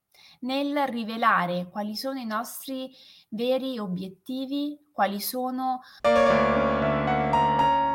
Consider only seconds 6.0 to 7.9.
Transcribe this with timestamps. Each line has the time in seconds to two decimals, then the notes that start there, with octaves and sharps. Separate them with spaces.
6.04 A#3 D5
6.16 C#5
6.26 D2 D5
6.56 C#4
6.81 D3 E5
7.07 A#3 F#5
7.33 D2 A#5
7.59 C#4 A#5